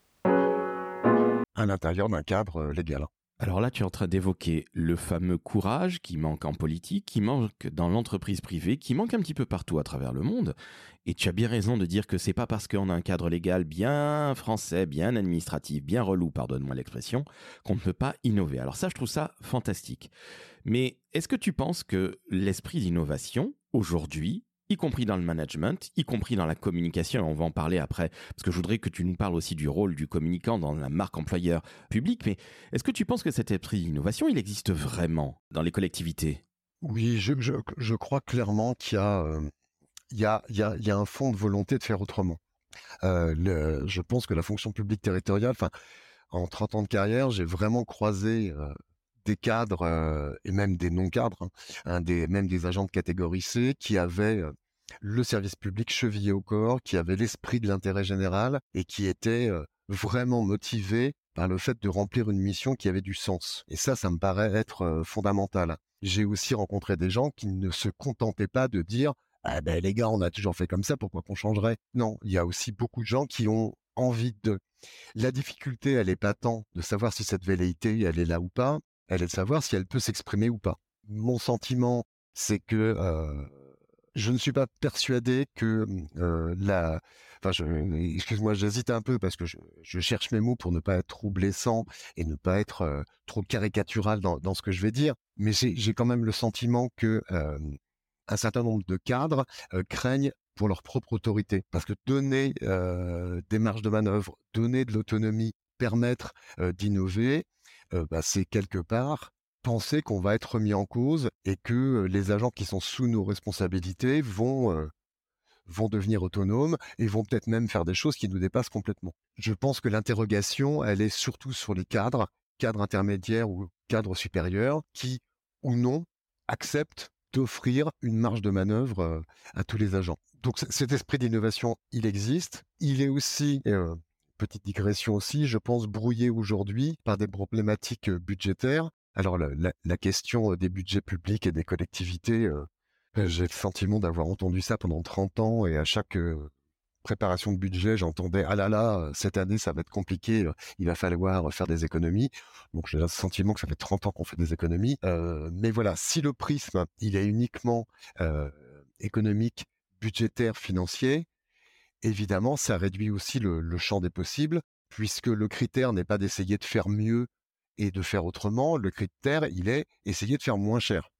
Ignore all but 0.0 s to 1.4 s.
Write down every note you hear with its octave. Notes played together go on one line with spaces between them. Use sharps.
F#3 C#4 G#4 B4
A#2 G#3 B3 F4